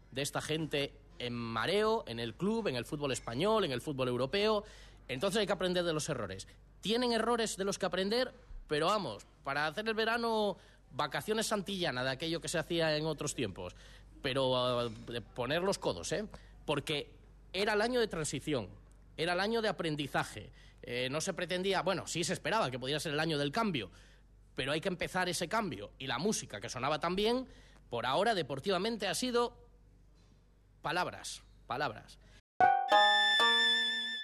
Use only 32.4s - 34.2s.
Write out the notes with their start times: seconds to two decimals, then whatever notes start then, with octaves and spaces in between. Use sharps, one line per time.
32.61 F#5 G5
32.92 G#3 A6
33.40 A#3